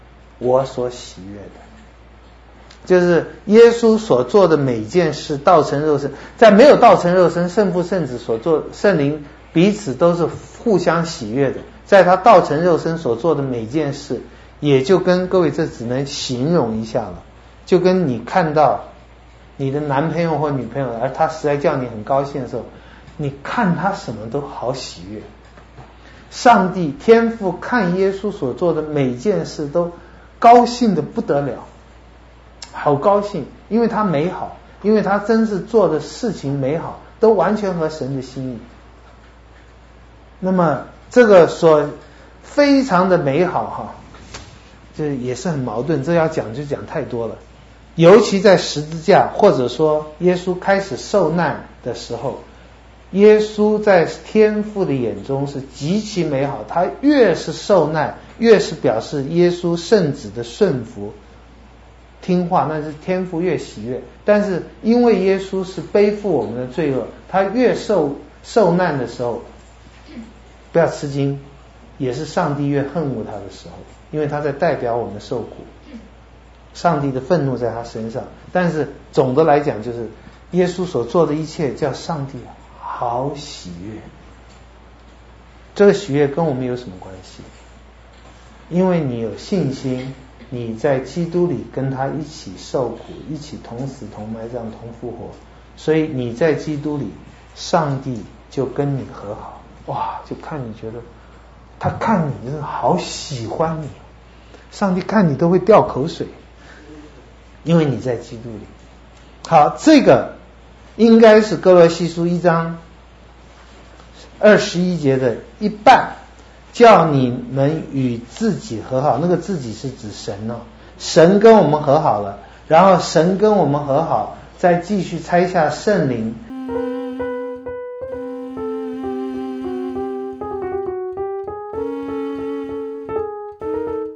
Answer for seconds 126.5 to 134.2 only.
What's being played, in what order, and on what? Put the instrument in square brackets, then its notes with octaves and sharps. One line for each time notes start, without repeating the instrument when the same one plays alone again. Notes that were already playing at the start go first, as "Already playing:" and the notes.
Already playing: [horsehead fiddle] C4
[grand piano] A#4
B4
B4
B4
C5
[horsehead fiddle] C4 [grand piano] B4
[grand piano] A4
G4
G4
F#4
G4
G#4
G4
F#4
G4
F#4
G4
G#4
A4
[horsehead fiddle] C#4 [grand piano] A#4
[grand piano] A4
A4
A4
A4
G#4
[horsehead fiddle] D#4 [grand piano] A4
[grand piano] A#4
A4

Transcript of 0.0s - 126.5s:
我所喜悦的，就是耶稣所做的每件事，道成肉身，在没有道成肉身，圣父圣子所做，圣灵彼此都是互相喜悦的。在他道成肉身所做的每件事，也就跟各位这只能形容一下了，就跟你看到你的男朋友或女朋友，而他实在叫你很高兴的时候，你看他什么都好喜悦。上帝天父看耶稣所做的每件事都。高兴的不得了，好高兴，因为他美好，因为他真是做的事情美好，都完全合神的心意。那么这个说非常的美好哈，这也是很矛盾，这要讲就讲太多了。尤其在十字架，或者说耶稣开始受难的时候。耶稣在天父的眼中是极其美好，他越是受难，越是表示耶稣圣子的顺服、听话，那是天父越喜悦。但是因为耶稣是背负我们的罪恶，他越受受难的时候，不要吃惊，也是上帝越恨恶他的时候，因为他在代表我们受苦，上帝的愤怒在他身上。但是总的来讲，就是耶稣所做的一切，叫上帝。好喜悦，这个喜悦跟我们有什么关系？因为你有信心，你在基督里跟他一起受苦，一起同死、同埋葬、同复活，所以你在基督里，上帝就跟你和好。哇，就看你觉得，他看你真的好喜欢你，上帝看你都会掉口水，因为你在基督里。好，这个应该是哥罗西书一章。二十一节的一半，叫你们与自己和好。那个自己是指神哦，神跟我们和好了，然后神跟我们和好，再继续拆下圣灵，